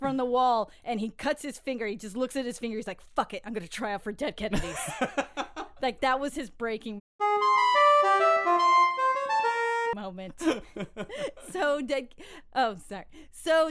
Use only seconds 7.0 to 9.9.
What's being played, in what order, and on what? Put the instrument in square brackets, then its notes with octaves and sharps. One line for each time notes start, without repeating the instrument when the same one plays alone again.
[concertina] G#4
C6
B5
D5
G4
E5
F4
C6
C5
C#5
A5
A#4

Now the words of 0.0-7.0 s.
from the wall, and he cuts his finger. He just looks at his finger. He's like, "Fuck it, I'm gonna try out for Dead Kennedys." like that was his breaking